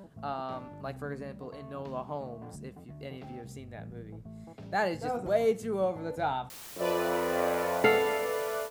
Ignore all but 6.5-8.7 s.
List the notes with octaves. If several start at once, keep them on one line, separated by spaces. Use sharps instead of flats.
F2 B4 D5 E5
A4 F5 F#5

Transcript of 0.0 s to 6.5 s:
Um, like for example, Enola Holmes, if you, any of you have seen that movie, that is That just a- way too over the top.